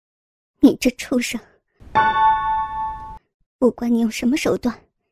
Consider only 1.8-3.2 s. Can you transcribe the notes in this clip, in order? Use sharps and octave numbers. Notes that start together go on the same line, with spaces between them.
A5 C#6 F#6